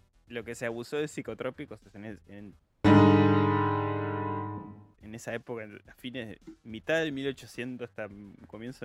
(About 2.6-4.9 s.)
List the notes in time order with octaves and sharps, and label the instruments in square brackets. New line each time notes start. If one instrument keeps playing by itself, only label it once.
[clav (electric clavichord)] G#2 [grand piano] D3 G3 G#3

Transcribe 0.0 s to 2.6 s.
lo que se abusó de psicotrópicos en, es- en-